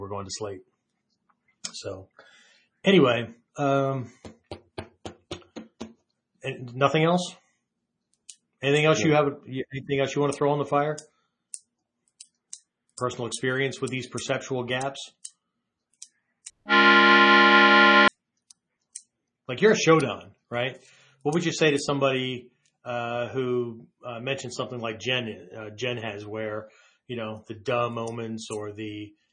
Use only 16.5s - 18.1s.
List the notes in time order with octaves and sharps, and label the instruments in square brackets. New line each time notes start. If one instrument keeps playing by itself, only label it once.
[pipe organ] G#3 C#4 F4 A#4 D5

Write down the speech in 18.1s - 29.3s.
Like you're a Shodan, right? What would you say to somebody uh, who uh, mentioned something like Jen uh, Jen has, where you know the duh moments or the